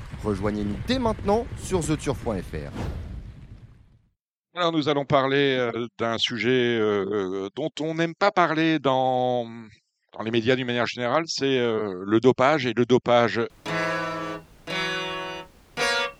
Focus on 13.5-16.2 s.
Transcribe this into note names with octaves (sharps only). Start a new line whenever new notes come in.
G#2 E3
E3 F#3
A#3 B3 C#5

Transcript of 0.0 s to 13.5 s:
Rejoignez-nous dès maintenant sur TheTurf.fr. Alors, nous allons parler euh, d'un sujet euh, euh, dont on n'aime pas parler dans, dans les médias d'une manière générale, c'est le dopage et le dopage